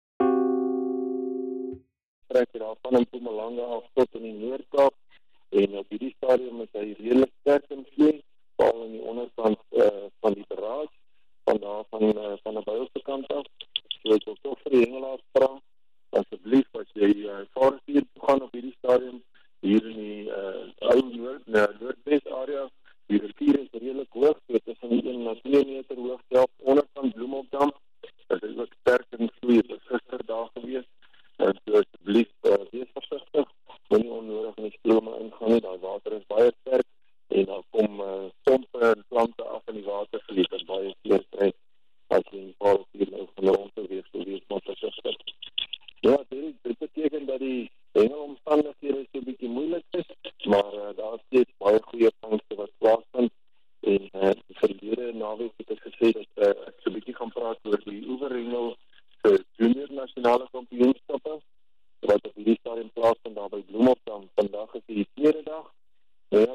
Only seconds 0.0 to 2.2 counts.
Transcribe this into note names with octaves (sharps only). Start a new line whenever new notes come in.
C4 F#4 G4 F5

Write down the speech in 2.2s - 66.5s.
trek hy daarvan in Mpumalanga af tot in die Noord-Kaap en op hierdie stadium is hy redelik sterk in vloei, veral in die onderkant uh, van die barrage van daar van uh, van die Bybelse kant af. So ek wil tog vir die hengelaars vra asseblief as jy uh, Vaalrivier gaan op hierdie stadium hier in die uh, ou Noord, Noordwes area Die rivier is redelijk hoog, so tussen 1 en 2 meter hoog, selfs onderkant Bloemopdam. Dit is ook sterk in vloei, het is gister daar gewees. En so asjeblief, uh, wees versichtig, moet nie onnodig in die strome ingaan nie, die water is baie sterk, en dan kom uh, stompe en plante af in die water verlies, en baie keer krijg, as jy in die val hier nou van rond te wees, so wees maar versichtig. Ja, dit, dit beteken dat die hengelomstandighede so bietjie moeilik is, maar uh, daar is steeds baie goeie vangste wat plaasvind en uh, die verlede naweek het ek gesê dat uh, ek so bietjie gaan praat oor die oeverhengel se junior nasionale kampioenskappe wat op die stadium plaasvind daar by Bloemfontein. Vandag is die tweede dag. Nou ja,